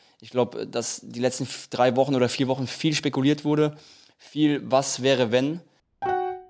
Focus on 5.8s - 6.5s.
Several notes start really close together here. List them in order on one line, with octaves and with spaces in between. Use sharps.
G5 F#4 F#5